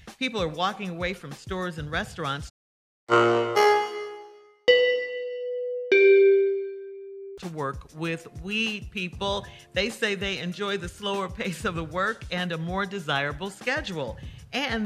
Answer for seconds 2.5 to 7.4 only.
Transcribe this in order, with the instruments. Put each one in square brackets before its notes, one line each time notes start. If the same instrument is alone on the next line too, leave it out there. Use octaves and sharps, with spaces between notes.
[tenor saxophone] A#2
G#4
[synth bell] B4
G4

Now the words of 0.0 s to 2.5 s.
People are walking away from stores and restaurants